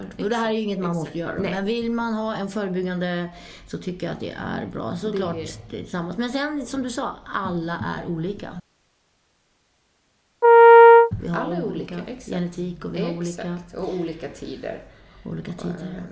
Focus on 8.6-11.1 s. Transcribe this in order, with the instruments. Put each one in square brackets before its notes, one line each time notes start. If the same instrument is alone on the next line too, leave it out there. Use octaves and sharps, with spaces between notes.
[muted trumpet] A#4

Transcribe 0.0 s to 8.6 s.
exakt. Och det här är ju inget man Exakt. måste göra. Nej. Men vill man ha en förebyggande så tycker jag att det är bra. Såklart Det- tillsammans. Men sen som du sa, alla är olika.